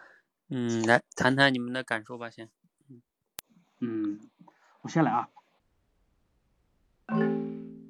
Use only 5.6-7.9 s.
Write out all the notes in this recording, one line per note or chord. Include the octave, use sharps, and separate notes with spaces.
E3 A3 C4 G4 A4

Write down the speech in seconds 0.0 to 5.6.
嗯，来谈谈你们的感受吧，先。嗯，我先来啊，